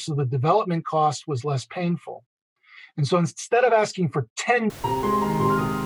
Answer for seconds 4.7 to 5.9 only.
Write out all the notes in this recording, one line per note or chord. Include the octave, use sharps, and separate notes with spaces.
C3 A#5
G#3 C6
D#3 A#5
C3 C6
F6
C3 D#6